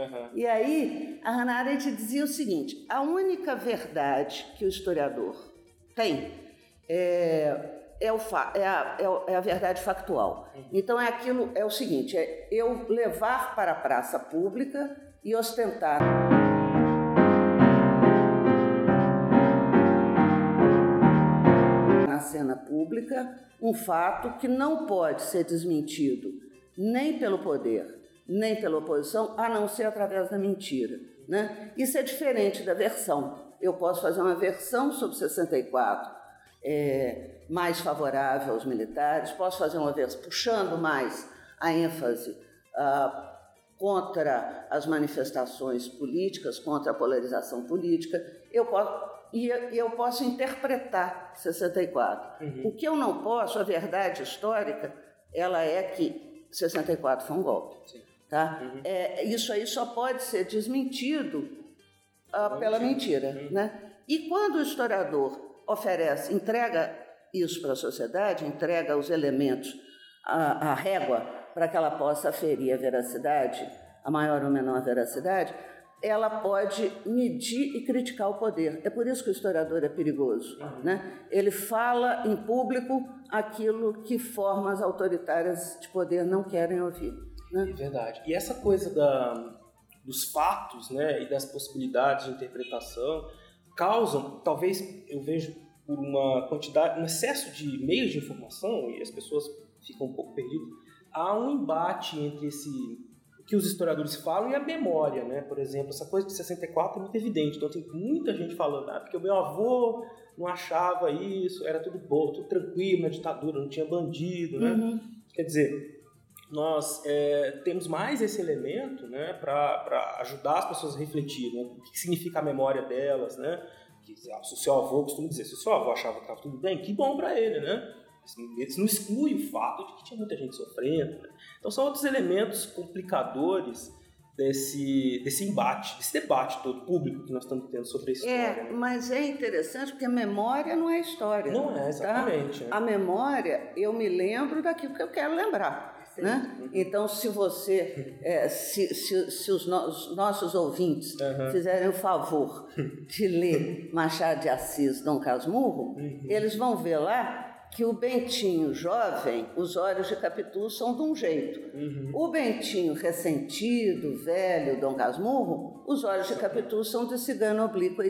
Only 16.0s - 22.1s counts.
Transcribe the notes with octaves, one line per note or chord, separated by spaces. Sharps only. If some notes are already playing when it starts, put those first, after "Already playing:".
Already playing: C2 C3 F3 C4 D#4
G#2 D#3 G#3 C#4
D#2 D#3 A#3
G2 F3 G#3 C4 D#4
C#2 C3 G3 A#3
C3 F3 G#3 D#4 G4
A#2 G#3 C4 G4
C#2 C3 G3
C#2 C3 G3 A#3 C#4
G2 F3 A#3 C#4 G4
G2 D#3 A#3
F2 C#3 F3 G#3
D#2 D#3 G3 A#3
C2 C3 F3 A#3 C#4
A#2 G3 C#4 G4